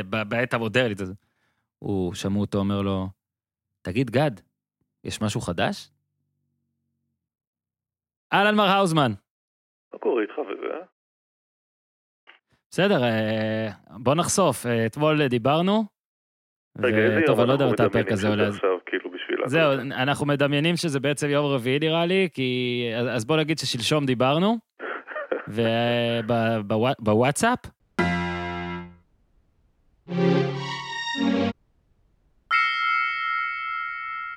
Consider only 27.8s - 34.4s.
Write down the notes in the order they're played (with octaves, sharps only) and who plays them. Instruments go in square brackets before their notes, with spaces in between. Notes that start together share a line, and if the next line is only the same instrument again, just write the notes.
[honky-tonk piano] F2 F4 B6
[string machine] C#3 F3 G4
A#5 B5 C#6
A#5 A#6
G2 A#3 C#4
[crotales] E6 F6 A#6 C7 C#7 E7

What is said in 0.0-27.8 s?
בעת המודרנית. הוא, שמעו אותו אומר לו, תגיד, גד, יש משהו חדש? אהלן מר האוזמן. מה קורה איתך וזה? בסדר, אה, בוא נחשוף, אה, אתמול דיברנו. רגע, איזה יום לא אנחנו מדמיינים הזה שזה עולה. עכשיו, כאילו בשביל... זהו? אנחנו מדמיינים שזה בעצם יום רביעי נראה לי, כי... אז בוא נגיד ששלשום דיברנו, ובוואטסאפ,